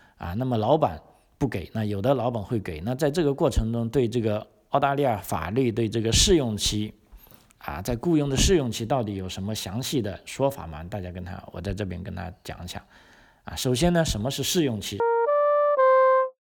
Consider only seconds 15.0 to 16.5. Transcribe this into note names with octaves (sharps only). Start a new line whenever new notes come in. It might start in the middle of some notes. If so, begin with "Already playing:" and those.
Already playing: A#4
D5
C5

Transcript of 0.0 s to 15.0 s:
啊，那么老板不给，那有的老板会给，那在这个过程中对这个。澳大利亚法律对这个试用期，啊，在雇佣的试用期到底有什么详细的说法吗？大家跟他，我在这边跟他讲一下。啊，首先呢，什么是试用期？